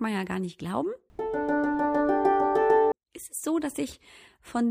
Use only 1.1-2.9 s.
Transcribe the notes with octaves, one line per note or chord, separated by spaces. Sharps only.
A4
D4
D4
D4
D4
D4
G4
G4
D4
A4
A4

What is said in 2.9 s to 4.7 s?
ist es so, dass ich von